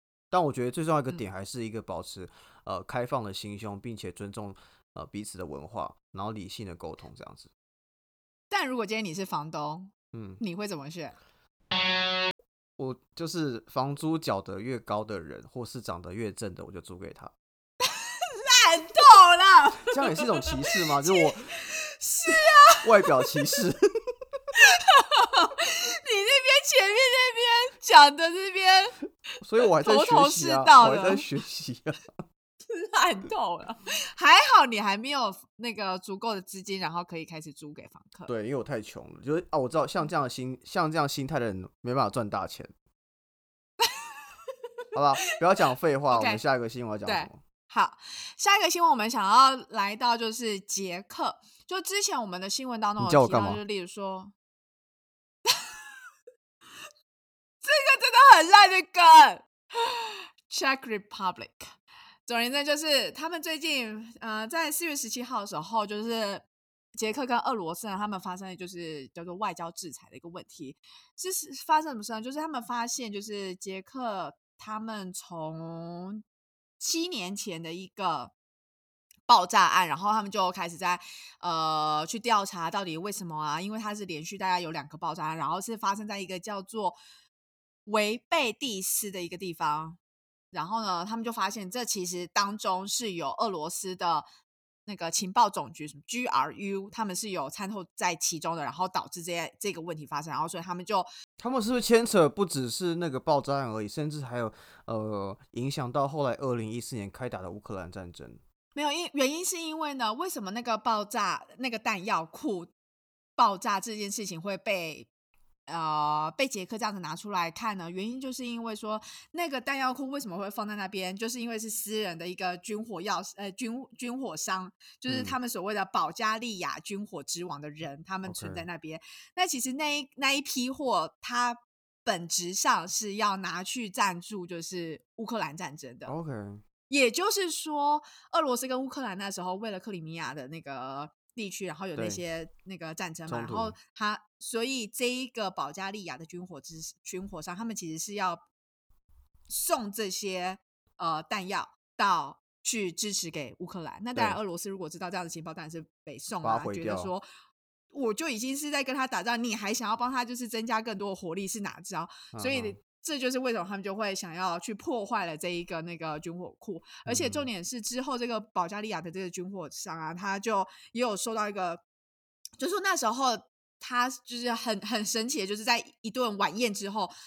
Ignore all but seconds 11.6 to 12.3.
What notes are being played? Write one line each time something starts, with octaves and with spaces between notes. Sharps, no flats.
F#3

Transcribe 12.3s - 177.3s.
我就是房租缴得越高的人，或是长得越正的，我就租给他。烂透了！这样也是一种歧视吗？就是我是啊， 外表歧视。你那边前面那边讲的这边所以我还在学习啊，我还在学习啊。烂透了，还好你还没有那个足够的资金，然后可以开始租给房客。对，因为我太穷了，就是啊，我知道像这样的心，像这样心态的人没办法赚大钱。好吧，不要讲废话， 我们下一个新闻要讲什么？好，下一个新闻我们想要来到就是捷克，就之前我们的新闻当中你有提到，就例如说，这个真的很烂的梗，Czech Republic。总而言之，就是他们最近呃，在四月十七号的时候，就是捷克跟俄罗斯，他们发生的就是叫做外交制裁的一个问题。是是发生什么事呢？就是他们发现，就是捷克他们从七年前的一个爆炸案，然后他们就开始在呃去调查到底为什么啊？因为它是连续大概有两个爆炸案，然后是发生在一个叫做维贝蒂斯的一个地方。然后呢，他们就发现这其实当中是有俄罗斯的 那个情报总局，什么 GRU，他们是有参透在其中的，然后导致这些这个问题发生，然后所以他们就 他们是不是牵扯不只是那个爆炸案而已，甚至还有呃影响到后来二零一四年开打的乌克兰战争？没有因原因是因为呢，为什么那个爆炸那个弹药库爆炸这件事情会被呃被捷克这样子拿出来看呢？原因就是因为说那个弹药库为什么会放在那边，就是因为是私人的一个军火药呃军军火商，就是嗯他们所谓的保加利亚军火之王的人，他们存在那边。那其实那一那一批货，它本质上是要拿去赞助就是乌克兰战争的。OK，也就是说，俄罗斯跟乌克兰那时候为了克里米亚的那个地区，然后有那些那个战争嘛，然后他所以这一个保加利亚的军火之军火商，他们其实是要送这些呃弹药到去支持给乌克兰。那当然，俄罗斯如果知道这样的情报，当然是北宋啊，觉得说。我就已经是在跟他打仗，你还想要帮他就是增加更多的火力，是哪招？所以这就是为什么他们就会想要去破坏了这一个那个军火库，而且重嗯。点是之后这个保加利亚的这个军火商啊，他就也有收到一个，就说那时候他就是很很神奇的，就是在一顿晚宴之后，